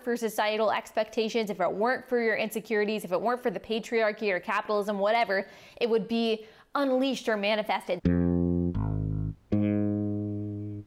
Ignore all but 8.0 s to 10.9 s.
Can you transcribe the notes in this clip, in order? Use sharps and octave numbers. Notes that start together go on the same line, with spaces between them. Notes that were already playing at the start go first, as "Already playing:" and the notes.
F2
G#1
G#2